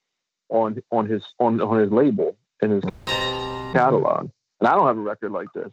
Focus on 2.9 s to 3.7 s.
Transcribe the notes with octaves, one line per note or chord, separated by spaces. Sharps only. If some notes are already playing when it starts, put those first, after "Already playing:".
B2 G3 C4 A#5